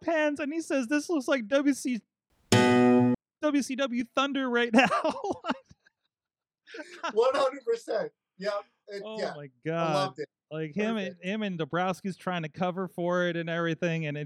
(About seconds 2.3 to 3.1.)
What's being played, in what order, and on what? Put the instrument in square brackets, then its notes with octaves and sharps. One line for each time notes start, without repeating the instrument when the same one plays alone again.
[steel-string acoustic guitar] B2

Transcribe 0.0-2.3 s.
pans, and he says this looks like WC